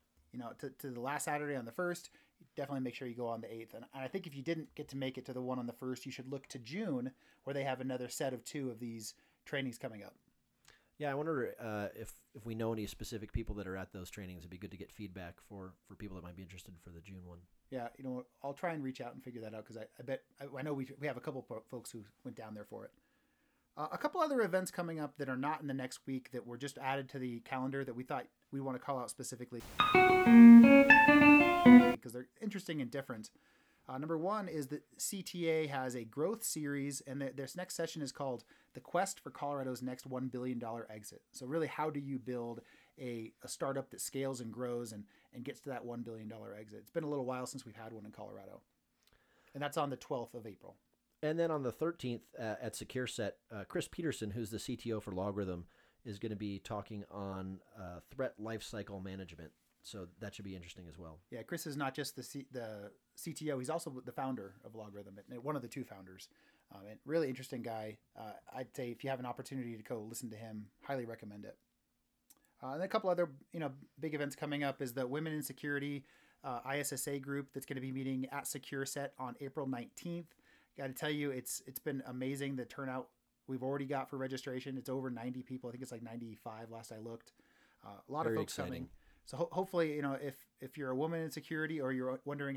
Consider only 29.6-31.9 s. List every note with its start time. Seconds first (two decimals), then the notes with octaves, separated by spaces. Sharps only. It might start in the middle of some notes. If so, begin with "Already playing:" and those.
29.80 D#6
29.95 F#4
30.10 F#4
30.26 A#3
30.64 C#4
30.90 A5
31.08 D4
31.21 D4
31.40 F4
31.66 B3
31.80 F4